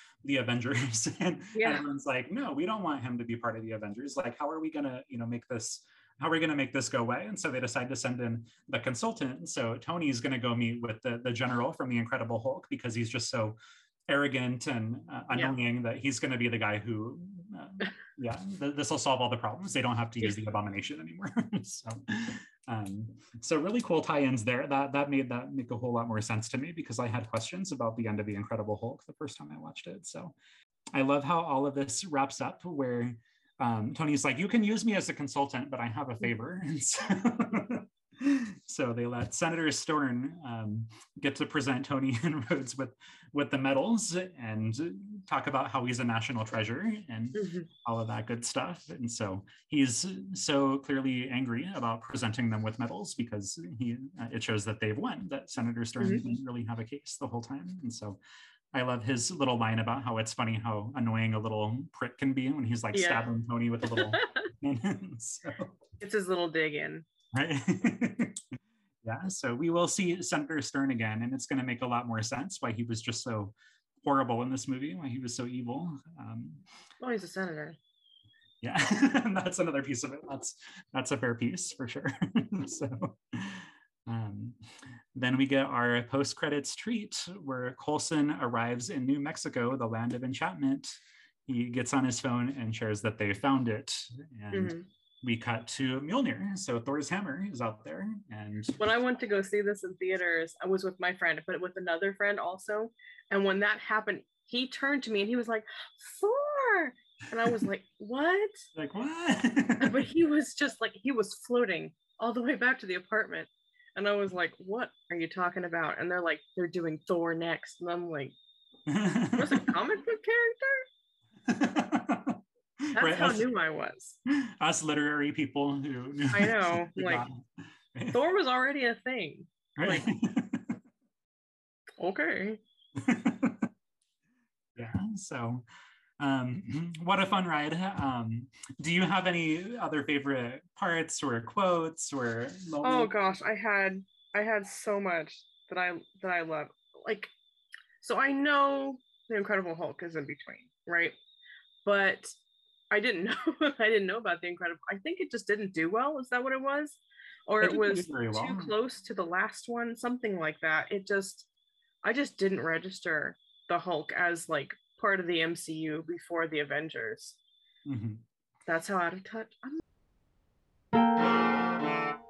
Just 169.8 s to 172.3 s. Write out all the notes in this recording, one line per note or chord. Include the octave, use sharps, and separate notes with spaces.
A#3 A4 G5
F2 G#2 C#3
D3 E3